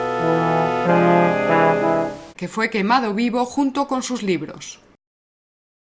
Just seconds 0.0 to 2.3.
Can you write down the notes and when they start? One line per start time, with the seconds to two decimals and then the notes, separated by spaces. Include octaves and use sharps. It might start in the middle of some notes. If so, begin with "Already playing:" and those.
Already playing: B2 B3 F4 A4
0.20 E3
0.85 C3 F3 G#3 D4 G#4
1.49 E3
1.81 E3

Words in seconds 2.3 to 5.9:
que fue quemado vivo junto con sus libros.